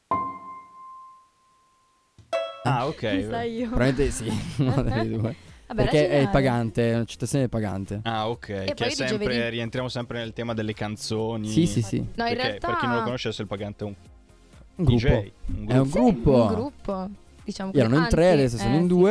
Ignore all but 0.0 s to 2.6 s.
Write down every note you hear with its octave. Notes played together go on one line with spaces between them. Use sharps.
C6
C#5 E5